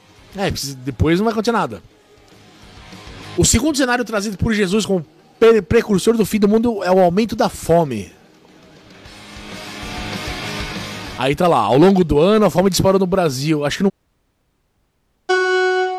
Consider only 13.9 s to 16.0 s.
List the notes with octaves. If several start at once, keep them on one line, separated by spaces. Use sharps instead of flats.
F#4